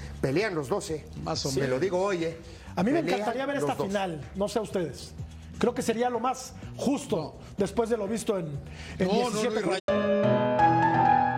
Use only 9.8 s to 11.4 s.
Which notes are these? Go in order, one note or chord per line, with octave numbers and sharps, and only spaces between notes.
G#3 D5
B2 D#5
E2 G#5
A5
B2 G5
G#5